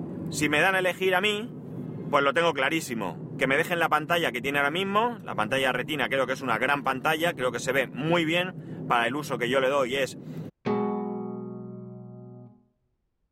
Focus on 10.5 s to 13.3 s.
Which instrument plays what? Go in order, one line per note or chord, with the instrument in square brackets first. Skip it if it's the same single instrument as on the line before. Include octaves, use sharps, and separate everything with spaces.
[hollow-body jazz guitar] B2 F#3 [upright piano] G#3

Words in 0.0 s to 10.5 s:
si me dan a elegir a mí, pues lo tengo clarísimo que me dejen la pantalla que tiene ahora mismo, la pantalla retina creo que es una gran pantalla, creo que se ve muy bien. Para el uso que yo le doy es